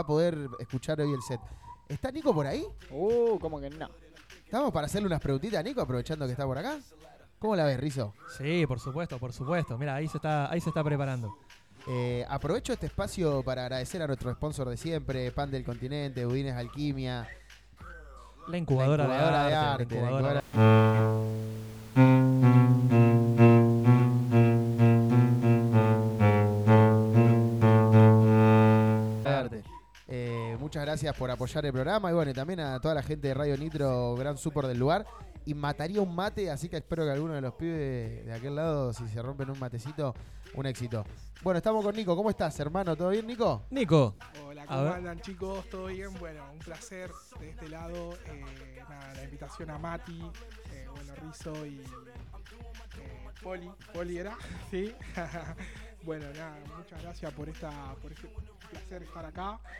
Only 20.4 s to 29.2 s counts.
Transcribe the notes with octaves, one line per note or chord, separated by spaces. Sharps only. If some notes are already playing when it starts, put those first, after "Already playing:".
A2
C3
B2
A#2
A#2
B2
A#2
A#2
B2
A#2
A2
G#2
A2
A#2
A2
A2
A2